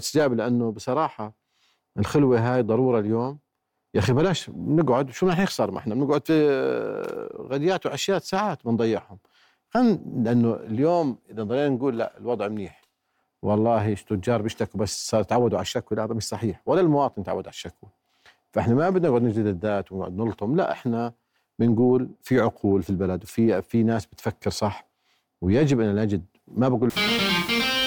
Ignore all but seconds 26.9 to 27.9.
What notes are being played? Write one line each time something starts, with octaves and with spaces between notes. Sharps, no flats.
G#3
A#3
G3
F3
A#3
C4